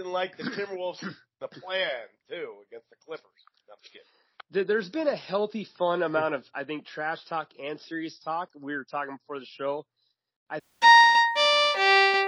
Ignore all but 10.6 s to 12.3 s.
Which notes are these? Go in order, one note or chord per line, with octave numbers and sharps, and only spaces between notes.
A#5
D5
G4